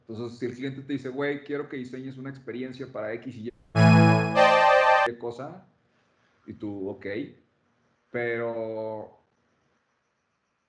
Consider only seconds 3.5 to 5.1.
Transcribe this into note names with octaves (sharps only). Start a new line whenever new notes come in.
A2 E3 G#5 D#7
C5 D5 D#5 G5 A5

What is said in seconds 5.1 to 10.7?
Y cosa, y tú, ok, pero